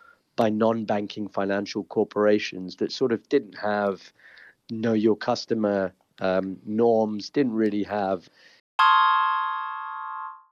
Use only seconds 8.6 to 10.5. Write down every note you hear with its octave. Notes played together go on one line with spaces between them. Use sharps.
A5 C6 C#6 D#6 F6 G#6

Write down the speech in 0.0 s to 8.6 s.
by non banking financial corporations that sort of didn't have know your customer um, norms, didn't really have